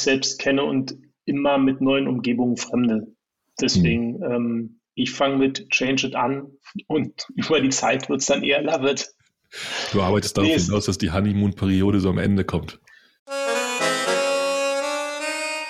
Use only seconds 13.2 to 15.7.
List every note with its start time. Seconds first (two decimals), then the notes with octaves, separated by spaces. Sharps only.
13.30 C#4
13.47 A#3
13.55 B3
13.80 E3 G#3 C4
14.06 F#3 A#3 C#4
14.82 D4
15.20 D#4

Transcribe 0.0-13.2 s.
selbst kenne und immer mit neuen Umgebungen fremde. Deswegen, hm. ähm, ich fange mit Change It an und über die Zeit wird es dann eher Love It. Du arbeitest darauf nee, hinaus, dass die Honeymoon-Periode so am Ende kommt.